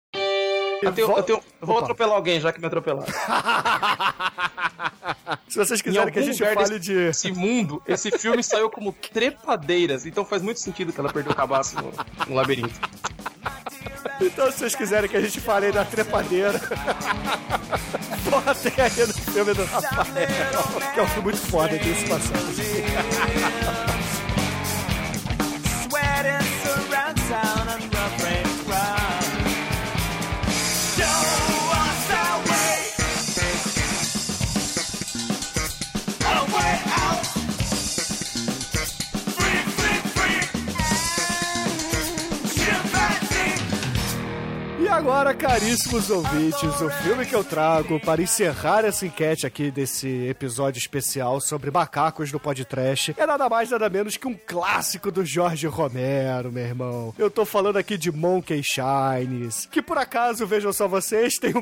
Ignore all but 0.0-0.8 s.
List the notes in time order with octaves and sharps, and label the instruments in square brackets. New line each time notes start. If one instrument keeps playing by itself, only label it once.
[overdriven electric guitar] G4 [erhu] D5